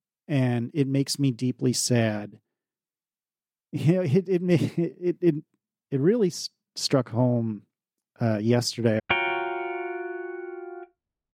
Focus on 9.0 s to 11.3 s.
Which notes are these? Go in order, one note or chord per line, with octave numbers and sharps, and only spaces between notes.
F4 F#4 C#5 G5 A#5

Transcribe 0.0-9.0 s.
and it makes me deeply sad. You know, it it it it, it really struck home uh, yesterday.